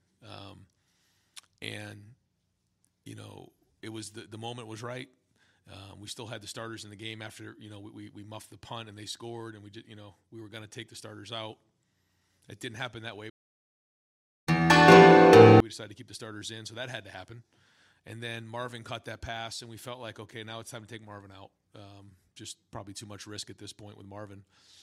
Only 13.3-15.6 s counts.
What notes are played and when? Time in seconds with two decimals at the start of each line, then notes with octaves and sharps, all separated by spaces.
14.48 E2
14.70 D4 F#4 A4 A5 A6
14.88 F3 B3 E4 G4
15.33 A2 A#4